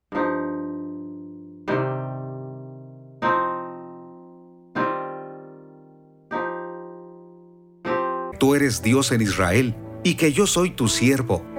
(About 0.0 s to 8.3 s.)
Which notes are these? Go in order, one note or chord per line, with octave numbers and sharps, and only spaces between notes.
G2 F3 D#4
C3 D#3 G3
F3 C4 D#4
D#3 G3 C4 F4
F3 D#4 G4
F3 C4 G4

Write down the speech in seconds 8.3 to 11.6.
tú eres Dios en Israel y que yo soy tu siervo